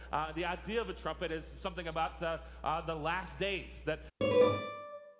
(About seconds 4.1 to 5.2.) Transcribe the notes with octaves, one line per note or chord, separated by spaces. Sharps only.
C#5
B4
D5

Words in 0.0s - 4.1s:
Uh, the idea of a trumpet is something about the, uh, the last days, that